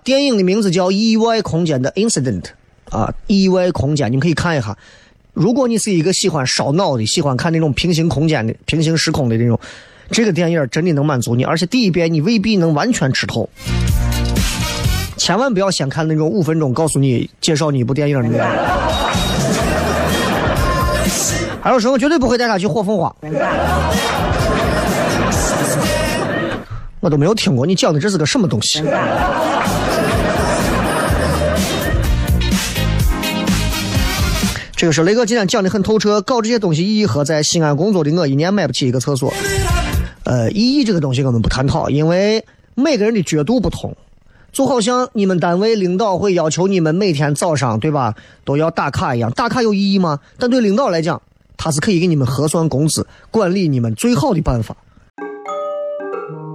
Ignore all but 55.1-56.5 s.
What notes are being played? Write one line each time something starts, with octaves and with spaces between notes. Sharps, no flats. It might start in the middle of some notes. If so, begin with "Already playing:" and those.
D4 G#4
D5 G5 D#6
D4 G4
G#4 A#4 B4
D#3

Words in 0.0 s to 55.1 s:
电影的名字叫《意外空间的 Incident》啊，意外空间，你们可以看一下。如果你是一个喜欢烧脑的，喜欢看那种平行空间的、平行时空的那种，这个电影真的能满足你。而且第一遍你未必能完全吃透，千万不要先看那种五分钟告诉你介绍你一部电影的。还有什么绝对不会带他去火凤凰。我都没有听过你讲的这是个什么东西？这个是雷哥今天讲的很透彻，搞这些东西意义何在？西安工作的我一年买不起一个厕所。呃，意义这个东西我们不探讨，因为每个人的角度不同。就好像你们单位领导会要求你们每天早上对吧都要打卡一样，打卡有意义吗？但对领导来讲，他是可以给你们核算工资、管理你们最好的办法。